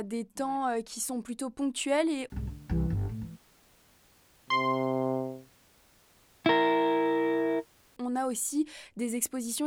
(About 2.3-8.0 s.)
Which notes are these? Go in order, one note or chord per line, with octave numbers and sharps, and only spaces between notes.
C2 G#2
D3
C2 E3
G1
A2
E3
C3 C6
E4 A#4